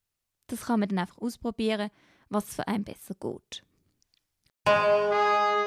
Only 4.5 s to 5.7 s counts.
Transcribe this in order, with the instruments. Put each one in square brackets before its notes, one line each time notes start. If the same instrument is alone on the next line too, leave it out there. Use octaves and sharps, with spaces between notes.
[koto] G#3
[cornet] G#4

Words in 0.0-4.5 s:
Das kann man dann einfach ausprobieren, was für einen besser geht.